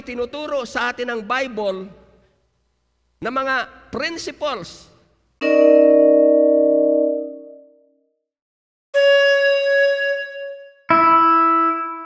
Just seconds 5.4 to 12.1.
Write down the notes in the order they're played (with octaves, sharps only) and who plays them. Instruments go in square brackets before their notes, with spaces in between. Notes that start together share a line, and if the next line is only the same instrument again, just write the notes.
[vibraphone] C#4 D#4 A#4 D5 D#5
[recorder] C#5
[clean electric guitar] E4